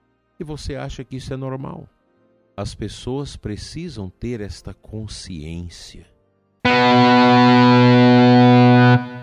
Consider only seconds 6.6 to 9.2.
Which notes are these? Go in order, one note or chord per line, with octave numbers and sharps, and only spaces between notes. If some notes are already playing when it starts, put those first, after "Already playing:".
B2 B3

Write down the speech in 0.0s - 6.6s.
E você acha que isso é normal? As pessoas precisam ter esta consciência,